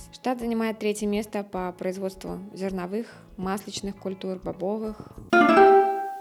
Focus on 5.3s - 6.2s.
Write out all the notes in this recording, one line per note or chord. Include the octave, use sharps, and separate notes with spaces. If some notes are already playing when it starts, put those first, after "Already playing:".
F4
D4
E4
G4